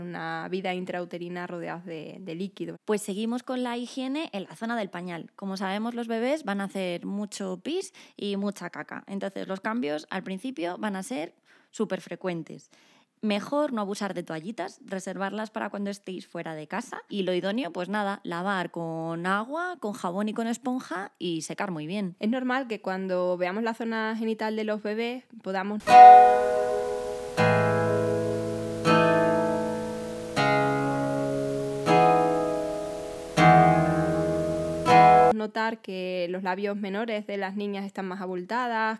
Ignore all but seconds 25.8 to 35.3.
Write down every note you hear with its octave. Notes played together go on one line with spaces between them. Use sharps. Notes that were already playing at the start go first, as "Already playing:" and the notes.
G#3 B3 F#4 B4 D#5
A2 E3 G#3
E3 A3 D#4 A4
C#3 G#3 C#4
E3 B3 D#4 G#4
E2 D#3 G#3
E3 G#3 B3 E4